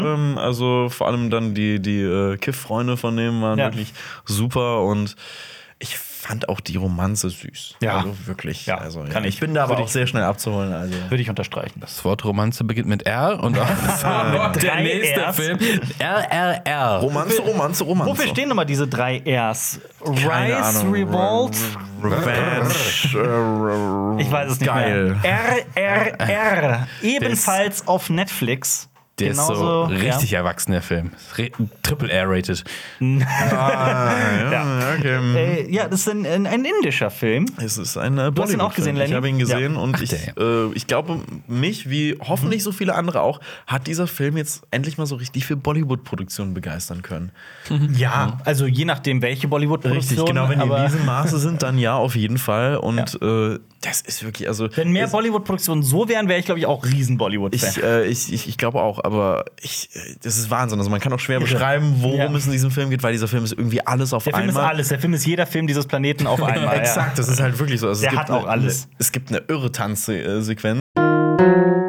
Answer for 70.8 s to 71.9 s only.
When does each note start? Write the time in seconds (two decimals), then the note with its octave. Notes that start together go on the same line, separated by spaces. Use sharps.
70.96 D#3 F4
71.39 F3 F#3